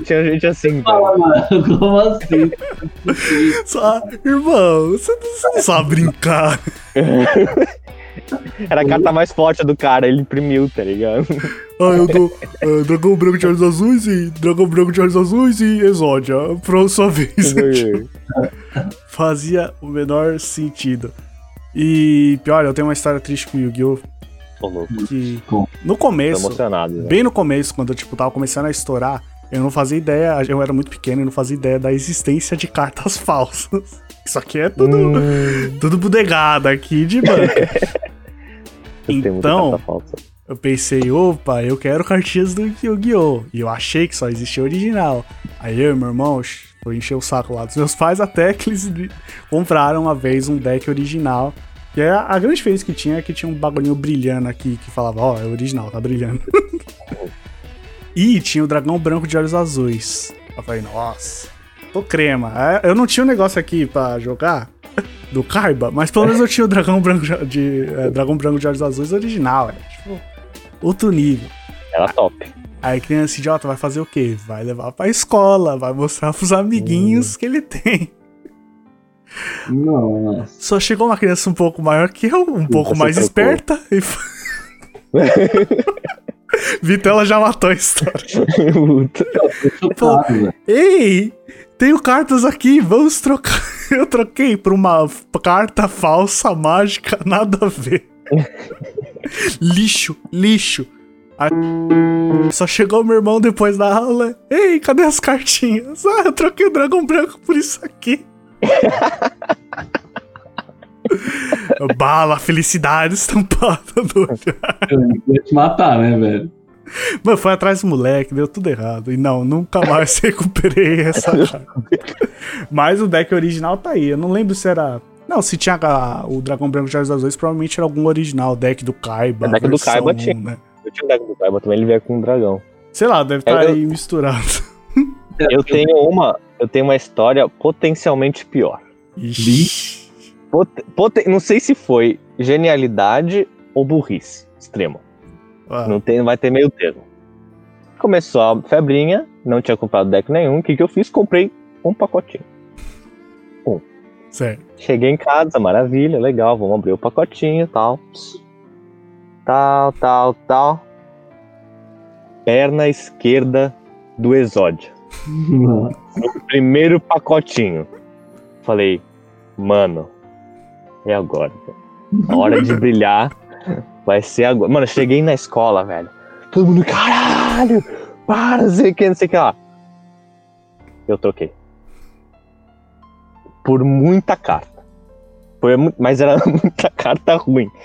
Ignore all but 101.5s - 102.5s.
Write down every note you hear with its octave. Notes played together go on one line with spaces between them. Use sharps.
E3
E3
D#3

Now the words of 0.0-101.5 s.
Tinha gente assim. Fala, mano, como assim? Só, irmão, você não, você não sabe brincar. Era a carta mais forte do cara, ele imprimiu, tá ligado? Ah, eu dou ah, dragão branco de olhos azuis e dragão branco de olhos azuis e exódia. Pra sua vez. Fazia o menor sentido. E pior, eu tenho uma história triste com o Yu-Gi-Oh! Tô louco, Que no tô começo, emocionado. velho. bem no começo, quando eu tipo, tava começando a estourar, eu não fazia ideia, eu era muito pequeno e não fazia ideia da existência de cartas falsas. Isso aqui é tudo, Hum, tudo bodegado aqui de banca. Então. Eu pensei, opa, eu quero cartinhas do Yu-Gi-Oh! E eu achei que só existia original. Aí eu e meu irmão foi encher o saco lá dos meus pais até que eles compraram uma vez um deck original. E a, grande diferença que tinha é que tinha um bagulhinho brilhando aqui que falava, ó, é original, tá brilhando. e tinha o dragão branco de olhos azuis. Eu falei, nossa, tô crema. É, Eu não tinha um negócio aqui pra jogar do Kaiba, mas pelo menos eu tinha o dragão branco de, é, dragão branco de olhos azuis original, é, tipo, outro nível. Era top. Aí criança idiota vai fazer o quê? Vai levar pra escola, vai mostrar pros amiguinhos que ele tem. Nossa. Só chegou uma criança um pouco maior que eu, um pouco Você mais trocou. esperta. E... Vitela já matou a história. Velho. Ei, tenho cartas aqui, vamos trocar. Eu troquei por uma carta falsa mágica, nada a ver. lixo, lixo. Aí